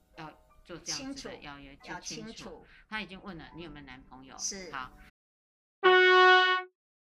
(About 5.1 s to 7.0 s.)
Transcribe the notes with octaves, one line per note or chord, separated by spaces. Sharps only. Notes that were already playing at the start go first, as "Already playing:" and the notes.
F#4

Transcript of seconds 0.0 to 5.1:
要做这样子的邀约，要清楚。他已经问了你有没有男朋友，是好，